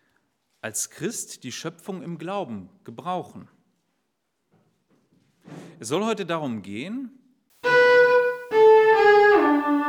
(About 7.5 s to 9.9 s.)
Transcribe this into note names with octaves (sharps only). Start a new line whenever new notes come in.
B4
A4
G#4
D4